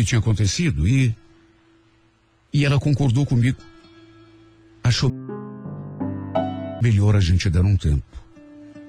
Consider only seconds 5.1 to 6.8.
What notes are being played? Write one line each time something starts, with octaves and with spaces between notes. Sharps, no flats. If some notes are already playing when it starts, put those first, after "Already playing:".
Already playing: C3
G#3
G1
G2
G2 E5 F#5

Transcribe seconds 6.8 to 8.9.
melhor a gente dar um tempo.